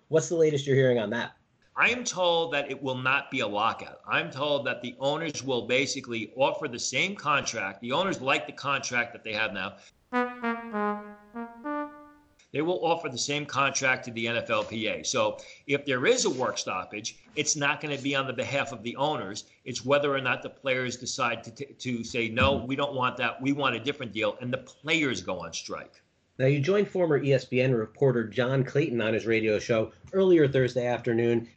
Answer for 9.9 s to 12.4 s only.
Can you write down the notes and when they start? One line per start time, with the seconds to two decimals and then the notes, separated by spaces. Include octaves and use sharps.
10.13 B3
10.43 A#3
10.73 G#3
11.35 A#3
11.64 D4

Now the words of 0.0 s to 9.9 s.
What's the latest you're hearing on that? I am told that it will not be a lockout. I'm told that the owners will basically offer the same contract. The owners like the contract that they have now.